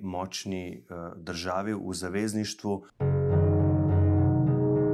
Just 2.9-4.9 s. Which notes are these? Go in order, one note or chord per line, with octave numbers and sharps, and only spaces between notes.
F#1
F#2 D#3 F#3
F#1
F#2 D#3 F#3
C3
D#3 G#3 B3
C3